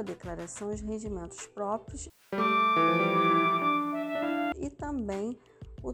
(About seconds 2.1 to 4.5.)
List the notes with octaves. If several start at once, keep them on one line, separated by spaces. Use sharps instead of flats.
G3
A3 D6
E3
F3
G3
E4
E4
E4
D4 D6
E5
E5
D4
E4 F5